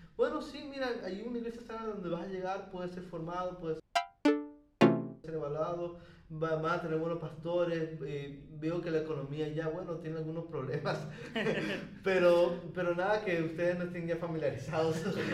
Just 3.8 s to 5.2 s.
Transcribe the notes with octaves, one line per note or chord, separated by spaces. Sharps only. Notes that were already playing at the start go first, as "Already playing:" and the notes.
F5 G5 B5 E6
D4 A4
C3 E3 A3 C#4 F4 F#4